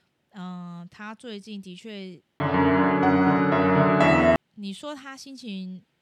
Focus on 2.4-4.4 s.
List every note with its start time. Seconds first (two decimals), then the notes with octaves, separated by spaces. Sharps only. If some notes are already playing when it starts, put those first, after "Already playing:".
Already playing: F#2 D3 E5
2.54 F#2
2.78 D3
3.02 F#2 F#5
3.27 D3
3.52 F#2 E5
3.75 D3
4.00 E2 E5